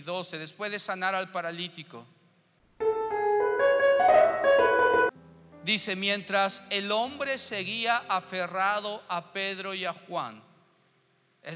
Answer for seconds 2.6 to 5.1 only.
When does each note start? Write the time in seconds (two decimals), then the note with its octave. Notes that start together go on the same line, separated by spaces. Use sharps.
2.80 A4
3.10 G#4
3.40 B4
3.59 C#5
3.80 C#5
4.00 F#5
4.08 D#5
4.14 E5
4.44 C#5
4.59 B4
4.79 B4
4.94 B4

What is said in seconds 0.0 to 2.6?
12, después de sanar al paralítico.